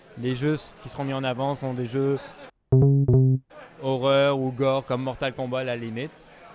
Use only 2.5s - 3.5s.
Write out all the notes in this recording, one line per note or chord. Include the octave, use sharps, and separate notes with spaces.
C3
C#3
B2
C3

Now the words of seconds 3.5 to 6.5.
horreur ou gore comme Mortal Kombat à la limite.